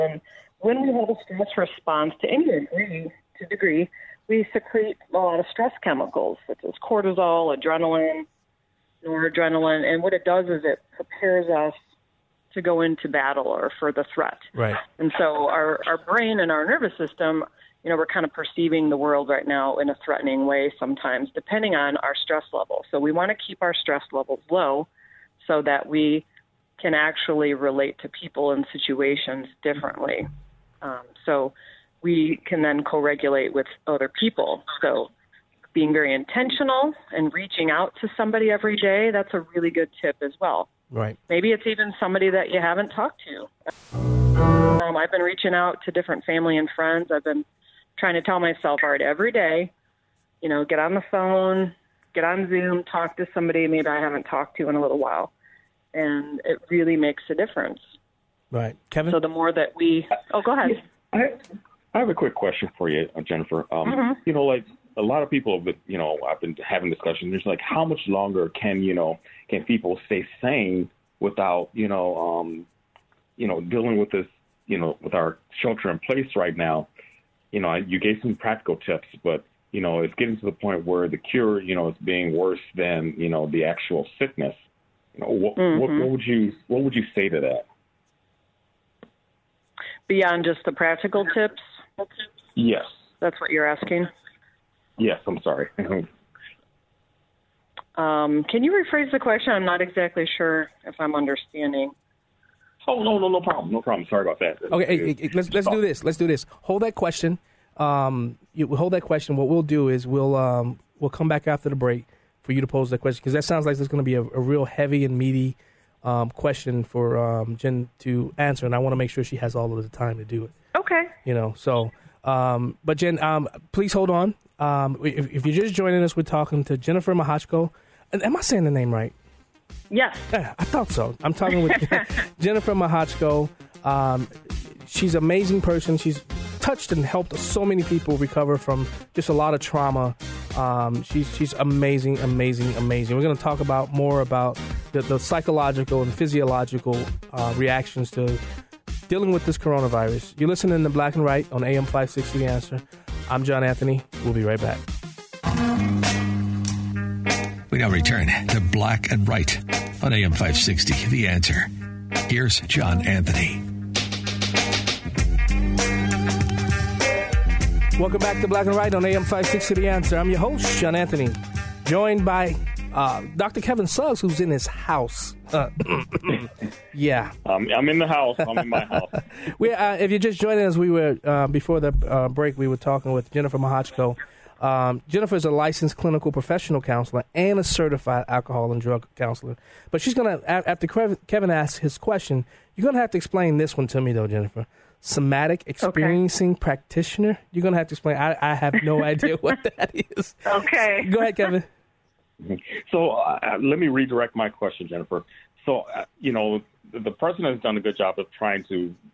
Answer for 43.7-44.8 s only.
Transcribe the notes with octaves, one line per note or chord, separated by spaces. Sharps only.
B1
G#1 E3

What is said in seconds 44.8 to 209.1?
Um, I've been reaching out to different family and friends. I've been trying to tell myself, all right, every day, you know, get on the phone, get on Zoom, talk to somebody maybe I haven't talked to in a little while. And it really makes a difference. Right. Kevin? So the more that we. Oh, go ahead. I, I have a quick question for you, uh, Jennifer. Um, Mhm. You know, like a lot of people, have you know, I've been having discussions. There's like, how much longer can you know can people stay sane without you know, um, you know, dealing with this, you know, with our shelter in place right now? You know, you gave some practical tips, but you know, it's getting to the point where the cure, you know, is being worse than you know the actual sickness. You know, what, what, Mhm. what would you what would you say to that? Beyond just the practical tips, Yes, that's what you're asking. yes. I'm sorry. Um, can you rephrase the question? I'm not exactly sure if I'm understanding. Oh no, no, no problem, no problem. Sorry about that. Okay, hey, hey, let's let's do this. Let's do this. Hold that question. Um, you hold that question. What we'll do is we'll um we'll come back after the break for you to pose that question because that sounds like there's going to be a, a real heavy and meaty um, question for um, Jen to answer, and I want to make sure she has all of the time to do it. Okay. You know, so um, but Jen, um, please hold on. Um, if, if you're just joining us, we're talking to Jennifer Mahachko. Am I saying the name right? Yes. Yeah, I thought so. I'm talking with Jennifer Mahachko. Um, she's an amazing person. She's touched and helped so many people recover from just a lot of trauma. Um, she's she's amazing, amazing, amazing. We're going to talk about more about the, the psychological and physiological uh, reactions to dealing with this coronavirus. You're listening to Black and Right on AM 560 The Answer. I'm John Anthony. We'll be right back. We now return to Black and Right on AM 560, The Answer. Here's John Anthony. Welcome back to Black and Right on AM 560 The Answer. I'm your host, John Anthony, joined by uh, Dr. Kevin Suggs, who's in his house. Uh, yeah. Um, I'm in the house. I'm in my house. We, uh, if you're just joining us, we were, uh, before the uh, break, we were talking with Jennifer Mahachko. Um, Jennifer is a licensed clinical professional counselor and a certified alcohol and drug counselor. But she's going to, after Kevin asks his question, you're going to have to explain this one to me, though, Jennifer. Somatic experiencing practitioner. You're going to have to explain. I, I have no idea what that is. Okay. Go ahead, Kevin. So uh, let me redirect my question, Jennifer. So, uh, you know, the, the president has done a good job of trying to